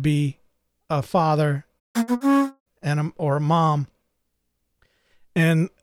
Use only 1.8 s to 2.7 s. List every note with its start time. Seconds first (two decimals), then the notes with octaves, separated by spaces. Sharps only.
1.95 A#3
2.08 B3
2.22 C#4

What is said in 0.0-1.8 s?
be a father